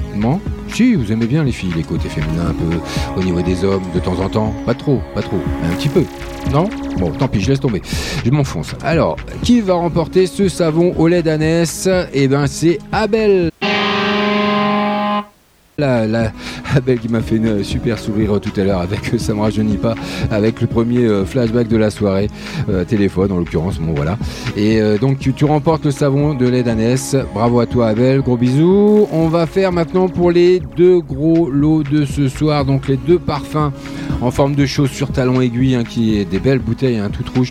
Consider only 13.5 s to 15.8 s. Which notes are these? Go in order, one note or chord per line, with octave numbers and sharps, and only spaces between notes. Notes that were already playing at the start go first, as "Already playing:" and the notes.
G#3 G4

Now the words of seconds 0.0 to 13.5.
Non? Si, vous aimez bien les filles, les côtés féminins un peu au niveau des hommes de temps en temps. Pas trop, pas trop, un petit peu. Non? Bon, tant pis, je laisse tomber. Je m'enfonce. Alors, qui va remporter ce savon au lait d'ânesse Eh ben, c'est Abel.